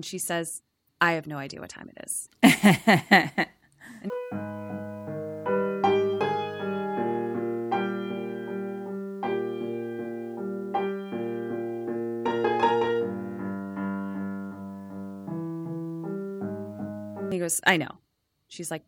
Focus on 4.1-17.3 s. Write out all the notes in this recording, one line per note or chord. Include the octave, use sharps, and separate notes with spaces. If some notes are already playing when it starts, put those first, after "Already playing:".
Already playing: B4
G#2
G#2
D#3
G3 B4
G#2 G4 G5
D#3 G#4 G#5
G3
A#2
A#2
G3 G4 G5
A#2
G3
G3
A#2 G4 G5
A#2
A#2
G3
G3 G4 G5
A#2
A#2
A#2
A#2 A#4 A#5
G#4 G#5
G#5
A#2 A#4 A#5
A#4 A#5
G2
G2
G2
G2
G2
G2
E3
E3
G3
G#2
G#2
G3